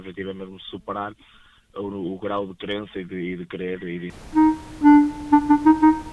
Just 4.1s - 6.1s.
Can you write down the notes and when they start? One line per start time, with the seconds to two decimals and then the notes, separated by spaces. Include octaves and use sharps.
4.35 D#4
4.84 D4
5.33 D4
5.50 D4
5.66 D#4
5.82 D#4